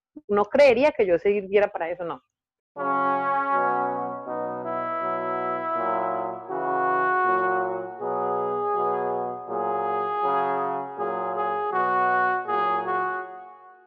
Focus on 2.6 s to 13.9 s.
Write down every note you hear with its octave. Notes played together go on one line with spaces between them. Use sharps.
C#3 F#3 C#4
B2 F#3
B2 F#3 D#4
E4
B2 F#3
A#2 F#3
C#3 E3 F#4
A#2 F#3
B2 F#3 G#4
B2 F#3
A#2 F#3 G#4
C#3 F#3
A#2 F#3 G#4
G#4
B2 F#3 F#4
A#2 F#3 G#4
F#4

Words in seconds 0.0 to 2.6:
no creería que yo sirviera para eso, no.